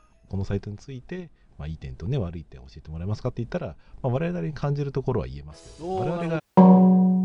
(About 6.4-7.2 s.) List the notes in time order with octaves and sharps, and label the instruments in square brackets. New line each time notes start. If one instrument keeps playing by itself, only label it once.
[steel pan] F#3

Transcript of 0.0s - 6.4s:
このサイトについて、まあいい点とね悪い点教えてもらえますかって言ったら、まあ我々に感じるところは言えますけど、我々が。